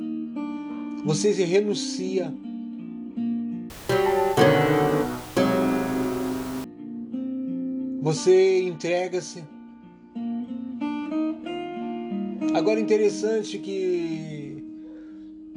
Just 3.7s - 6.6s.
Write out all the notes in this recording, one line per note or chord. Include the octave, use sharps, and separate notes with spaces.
F#3 G3
A5
B1 B2 D3 D#3 C#4 F#4
B1 C3 F#3 G#3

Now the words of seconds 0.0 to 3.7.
você se renuncia,